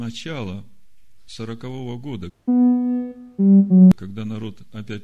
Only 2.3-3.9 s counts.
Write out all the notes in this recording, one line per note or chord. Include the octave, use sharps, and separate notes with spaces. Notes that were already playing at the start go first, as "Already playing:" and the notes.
B3
G3
F#3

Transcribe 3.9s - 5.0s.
когда народ опять